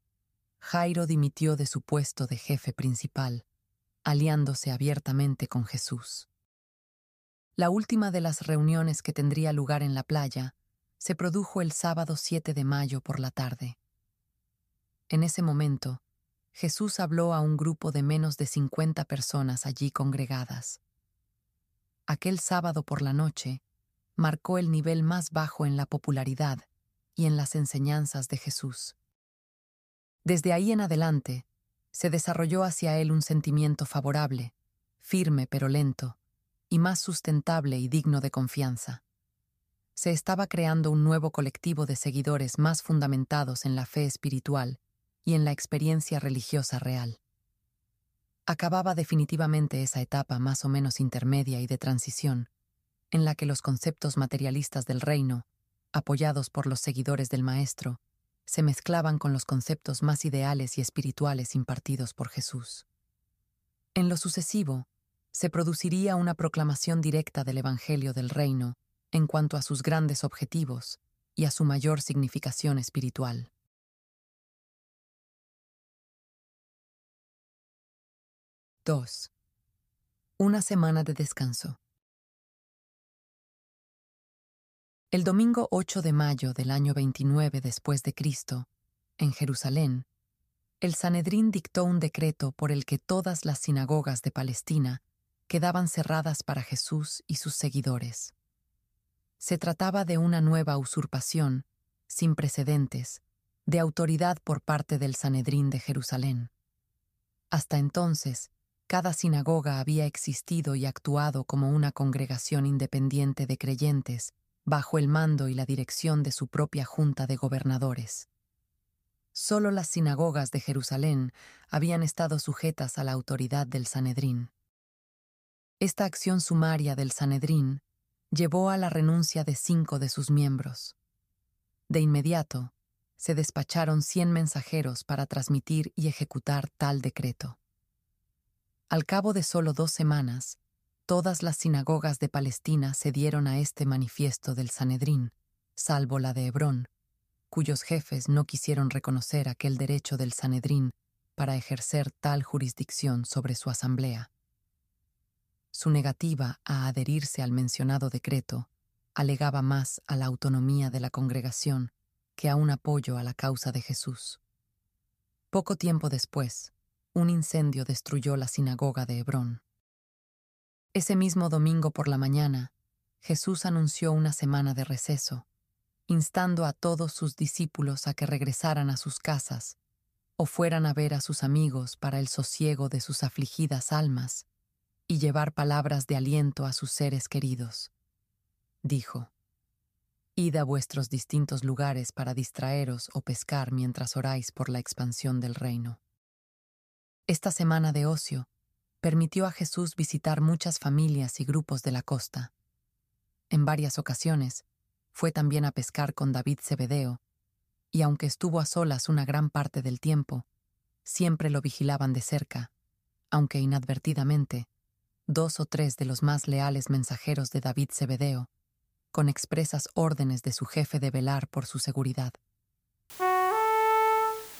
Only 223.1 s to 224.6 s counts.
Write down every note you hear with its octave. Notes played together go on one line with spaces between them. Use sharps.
F#4
A4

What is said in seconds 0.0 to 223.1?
Jairo dimitió de su puesto de jefe principal, aliándose abiertamente con Jesús. La última de las reuniones que tendría lugar en la playa se produjo el sábado 7 de mayo por la tarde. En ese momento, Jesús habló a un grupo de menos de 50 personas allí congregadas. Aquel sábado por la noche marcó el nivel más bajo en la popularidad y en las enseñanzas de Jesús. Desde ahí en adelante, se desarrolló hacia él un sentimiento favorable, firme pero lento, y más sustentable y digno de confianza. Se estaba creando un nuevo colectivo de seguidores más fundamentados en la fe espiritual y en la experiencia religiosa real. Acababa definitivamente esa etapa más o menos intermedia y de transición, en la que los conceptos materialistas del reino, apoyados por los seguidores del Maestro, se mezclaban con los conceptos más ideales y espirituales impartidos por Jesús. En lo sucesivo, se produciría una proclamación directa del Evangelio del Reino en cuanto a sus grandes objetivos y a su mayor significación espiritual. —2. Una semana de descanso. El domingo 8 de mayo del año 29 después de Cristo, en Jerusalén, el Sanedrín dictó un decreto por el que todas las sinagogas de Palestina quedaban cerradas para Jesús y sus seguidores. Se trataba de una nueva usurpación, sin precedentes, de autoridad por parte del Sanedrín de Jerusalén. Hasta entonces, cada sinagoga había existido y actuado como una congregación independiente de creyentes, bajo el mando y la dirección de su propia junta de gobernadores. Solo las sinagogas de Jerusalén habían estado sujetas a la autoridad del Sanedrín. Esta acción sumaria del Sanedrín llevó a la renuncia de cinco de sus miembros. De inmediato, se despacharon cien mensajeros para transmitir y ejecutar tal decreto. Al cabo de solo dos semanas, todas las sinagogas de Palestina cedieron a este manifiesto del Sanedrín, salvo la de Hebrón, cuyos jefes no quisieron reconocer aquel derecho del Sanedrín para ejercer tal jurisdicción sobre su asamblea. Su negativa a adherirse al mencionado decreto alegaba más a la autonomía de la congregación que a un apoyo a la causa de Jesús. Poco tiempo después, un incendio destruyó la sinagoga de Hebrón. Ese mismo domingo por la mañana, Jesús anunció una semana de receso, instando a todos sus discípulos a que regresaran a sus casas o fueran a ver a sus amigos para el sosiego de sus afligidas almas y llevar palabras de aliento a sus seres queridos. Dijo, Id a vuestros distintos lugares para distraeros o pescar mientras oráis por la expansión del reino. Esta semana de ocio permitió a Jesús visitar muchas familias y grupos de la costa. En varias ocasiones, fue también a pescar con David Zebedeo, y aunque estuvo a solas una gran parte del tiempo, siempre lo vigilaban de cerca, aunque inadvertidamente, dos o tres de los más leales mensajeros de David Zebedeo, con expresas órdenes de su jefe de velar por su seguridad.